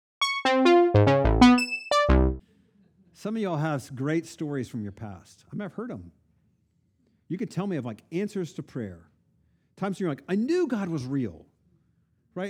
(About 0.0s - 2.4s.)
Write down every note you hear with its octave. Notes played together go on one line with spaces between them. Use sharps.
C#6
C4
F4
G#2
C#3
A1
B3
E7
D5
C2